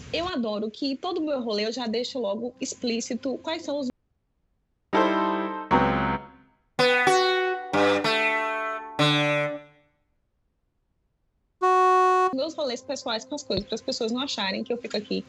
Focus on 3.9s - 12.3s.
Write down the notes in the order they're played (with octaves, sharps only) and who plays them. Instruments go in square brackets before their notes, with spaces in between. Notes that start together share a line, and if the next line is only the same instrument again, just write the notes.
[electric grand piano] G3 E4 [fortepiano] D#4 A4 C5
[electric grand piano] C#2 [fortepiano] F#3 B3 C4
[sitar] B3
F#4
G2
A3
D3
[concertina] F#4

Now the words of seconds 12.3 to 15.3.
meus rolês pessoais com as coisas, para as pessoas não acharem que eu fico aqui